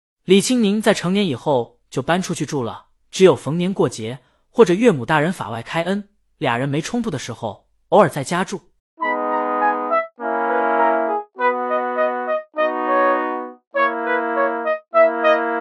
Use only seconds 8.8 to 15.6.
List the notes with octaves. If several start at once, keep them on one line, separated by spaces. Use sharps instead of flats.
G#3 B3 D#4 B5
A#5
G#5
E5
A#3 C#4 E4
B4
A#4
G#4
B3 F#4 B4
D#5
D#5
D#5
B3 D#4 F#4 D#5
C#5
A#3 E4 C#5
B4
C#5
D#5
A#3 E4 E5
D#5